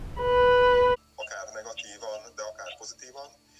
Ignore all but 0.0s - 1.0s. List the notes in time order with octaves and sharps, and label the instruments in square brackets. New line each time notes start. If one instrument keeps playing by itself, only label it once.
[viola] B4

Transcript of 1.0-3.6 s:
akár negatívan, de akár pozitívan,